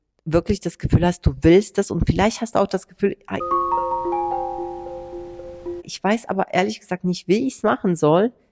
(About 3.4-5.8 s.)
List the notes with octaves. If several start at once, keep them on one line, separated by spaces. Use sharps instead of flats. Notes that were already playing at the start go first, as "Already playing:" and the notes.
Already playing: F4 C5 D#6
F4 C#6
A#5
C5
A#5
F4
G#5
C5 G5
F4
C5
F4
C5
F4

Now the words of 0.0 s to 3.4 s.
wirklich das Gefühl hast, du willst das und vielleicht hast du auch das Gefühl, ah,